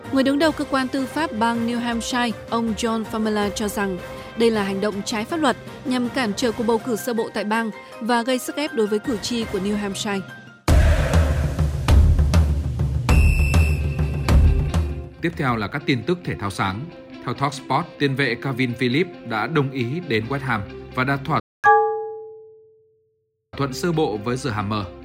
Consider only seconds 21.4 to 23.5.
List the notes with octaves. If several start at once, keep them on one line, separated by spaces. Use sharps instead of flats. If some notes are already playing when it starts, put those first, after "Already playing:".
A4 G#5 D6 G#6